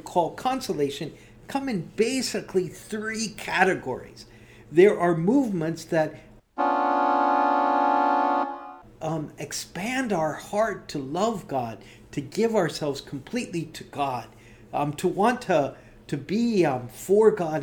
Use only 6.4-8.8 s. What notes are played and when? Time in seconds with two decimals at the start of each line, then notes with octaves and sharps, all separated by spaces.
6.58 B3 C#4 D4 F4